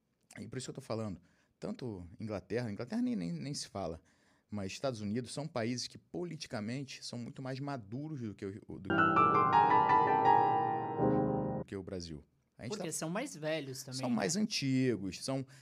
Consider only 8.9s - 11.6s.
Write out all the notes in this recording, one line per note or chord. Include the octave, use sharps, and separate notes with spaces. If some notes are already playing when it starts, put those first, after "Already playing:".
Already playing: A1 G2 E3 F6 G6
E6 F#6
D6 E6
C6 D6
G#5 A#5
A5 B5
A5 B5
G5 A5
G#5 A#5
F1 D#2 D#3 G#3 C4